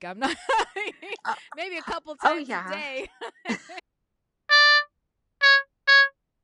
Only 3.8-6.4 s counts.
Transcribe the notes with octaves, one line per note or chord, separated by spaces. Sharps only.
D5
C#5
C#5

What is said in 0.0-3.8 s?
I'm not uh, maybe a couple oh, times oh, yeah. a day.